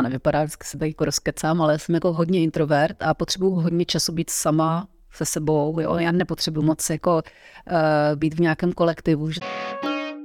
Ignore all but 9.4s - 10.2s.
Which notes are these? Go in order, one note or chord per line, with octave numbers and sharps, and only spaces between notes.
G#3 B3 C#5
D4 D#4 B4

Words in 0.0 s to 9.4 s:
nevypadá, vždycky se tak jako rozkecám, ale jsem jako hodně introvert a potřebuji hodně času být sama se sebou, jo, já nepotřebuji moc jako uh, být v nějakém kolektivu, že